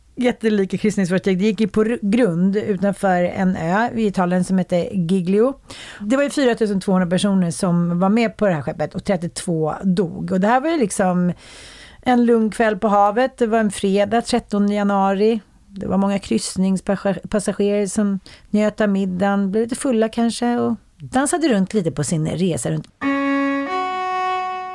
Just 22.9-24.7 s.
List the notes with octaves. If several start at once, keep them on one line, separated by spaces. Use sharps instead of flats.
C#4
F#4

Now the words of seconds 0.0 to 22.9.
jättelika kryssningsfartyget det gick ju på ru- grund utanför en ö i Italien som heter Giglio. Det var ju 4200 personer som var med på det här skeppet och 32 dog. Och det här var ju liksom en lugn kväll på havet. Det var en fredag 13 januari. Det var många kryssningspassagerare som njöt av middagen, blev lite fulla kanske och dansade runt lite på sin resa runt